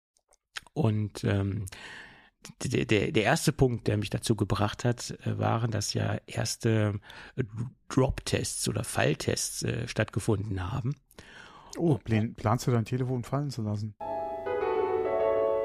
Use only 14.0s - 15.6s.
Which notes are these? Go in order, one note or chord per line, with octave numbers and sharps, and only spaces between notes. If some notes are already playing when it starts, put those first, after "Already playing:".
Already playing: E5 G#5 A5
G#4 B4
F#4 A4
F#4 A4
C#5 E5
A4 C#5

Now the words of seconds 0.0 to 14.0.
Und ähm, der, der, der erste Punkt, der mich dazu gebracht hat, äh, waren, dass ja erste Drop-Tests oder Falltests äh, stattgefunden haben. Oh, planst du dein Telefon fallen zu lassen?